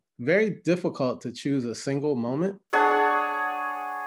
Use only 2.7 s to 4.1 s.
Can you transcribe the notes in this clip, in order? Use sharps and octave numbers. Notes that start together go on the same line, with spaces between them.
D4 G#4 C#5 F#5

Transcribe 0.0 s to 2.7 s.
Very difficult to choose a single moment.